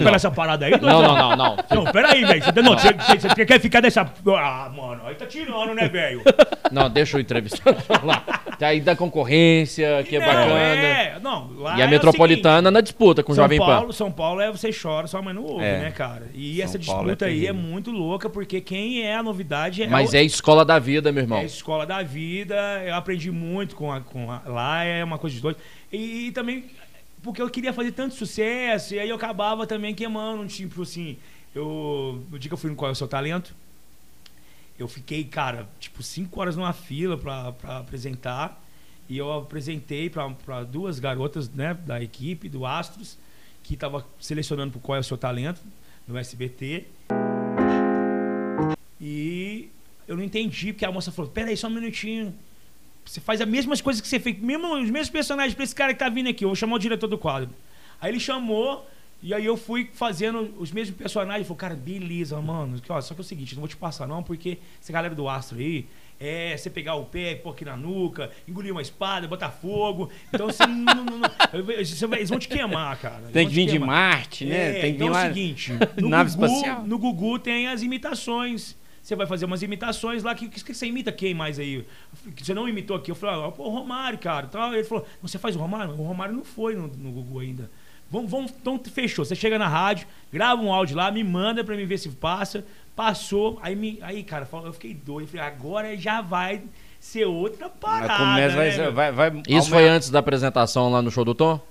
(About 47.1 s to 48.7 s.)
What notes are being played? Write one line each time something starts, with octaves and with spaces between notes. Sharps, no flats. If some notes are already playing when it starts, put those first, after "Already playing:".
Already playing: B2 G#3 B3 E4 G4
G#3 C4 F4
D#3